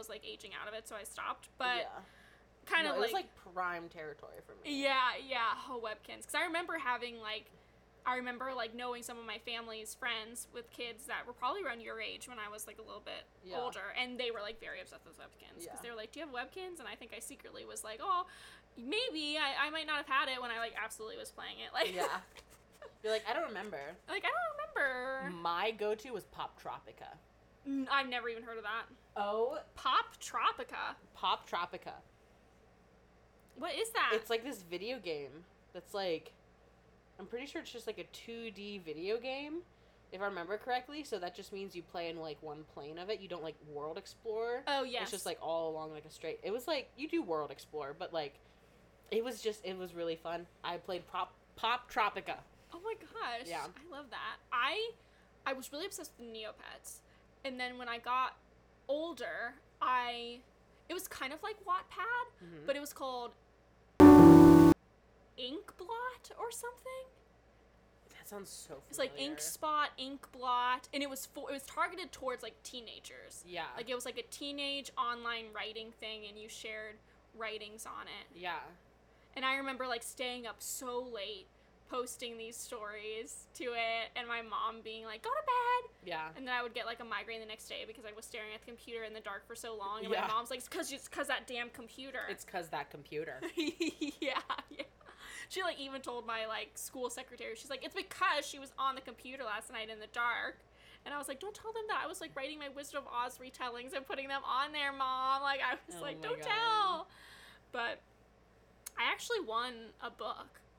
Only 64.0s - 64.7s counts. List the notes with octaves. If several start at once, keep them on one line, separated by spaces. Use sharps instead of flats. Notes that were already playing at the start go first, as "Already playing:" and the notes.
Already playing: F#2 D4 F#4
E3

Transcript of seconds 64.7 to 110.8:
Inkblot or something. That sounds so familiar. It's like Ink Spot, ink blot, and it was for, it was targeted towards like teenagers. Yeah. Like it was like a teenage online writing thing and you shared writings on it. yeah. And I remember like staying up so late posting these stories to it and my mom being like, go to bed. Yeah. And then I would get like a migraine the next day because I was staring at the computer in the dark for so long. And Yeah. my mom's like, it's because it's because that damn computer. It's cuz that computer. yeah, yeah. She like even told my like school secretary, she's like, it's because she was on the computer last night in the dark. And I was like, don't tell them that. I was like writing my Wizard of Oz retellings and putting them on there, mom. Like I was Oh like, don't God. tell. But I actually won a book